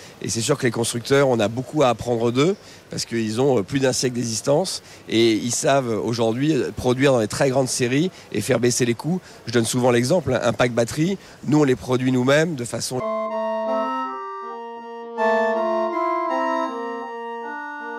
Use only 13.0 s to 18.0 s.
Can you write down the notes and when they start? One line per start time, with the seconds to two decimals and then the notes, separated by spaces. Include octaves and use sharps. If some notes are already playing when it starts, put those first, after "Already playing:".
Already playing: A3 C6
13.29 A3 A#5
13.67 C4 A#5
14.05 G4
14.42 A#3
14.80 A#3
15.17 A3 A5
15.55 F4 A#5
15.92 E4 C6
16.29 C4 A#5
16.67 A#3
17.05 A#3
17.42 D4
17.80 A#3